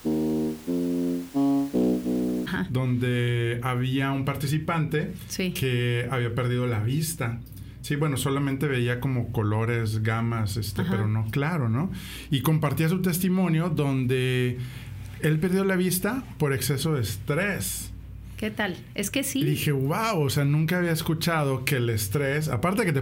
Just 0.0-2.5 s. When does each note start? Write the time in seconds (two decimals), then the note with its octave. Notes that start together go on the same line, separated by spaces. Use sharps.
0.05 D#2
0.67 F2
1.35 C#3
1.73 B1
2.05 B1